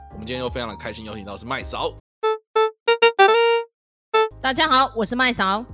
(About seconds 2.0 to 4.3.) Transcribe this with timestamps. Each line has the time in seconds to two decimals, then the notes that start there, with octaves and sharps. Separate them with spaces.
2.23 A4
2.56 A4
2.87 A#4
3.02 A#4
3.19 G4
3.28 A4
3.34 A#4
4.14 A4